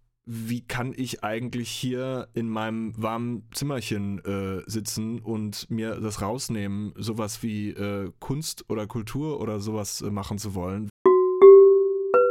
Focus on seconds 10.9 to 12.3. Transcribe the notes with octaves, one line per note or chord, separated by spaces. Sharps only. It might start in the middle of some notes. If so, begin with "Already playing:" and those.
F#4
G4
B4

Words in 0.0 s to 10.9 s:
wie kann ich eigentlich hier in meinem warmen Zimmerchen äh, sitzen und mir das rausnehmen, sowas wie äh, Kunst oder Kultur oder sowas äh, machen zu wollen,